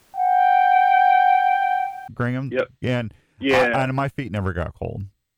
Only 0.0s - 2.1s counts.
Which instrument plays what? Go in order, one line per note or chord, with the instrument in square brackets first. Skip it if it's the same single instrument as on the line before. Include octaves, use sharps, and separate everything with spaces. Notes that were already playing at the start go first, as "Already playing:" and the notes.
[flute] F#5 [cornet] G5